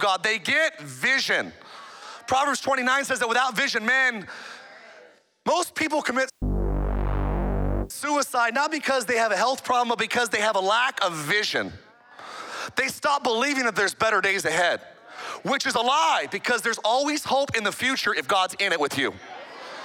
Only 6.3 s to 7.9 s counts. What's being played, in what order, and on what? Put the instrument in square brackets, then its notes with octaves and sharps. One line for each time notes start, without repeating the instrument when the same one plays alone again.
[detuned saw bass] G1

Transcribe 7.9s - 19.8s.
suicide not because they have a health problem, but because they have a lack of vision. They stop believing that there's better days ahead which is a lie because there's always hope in the future if God's in it with you.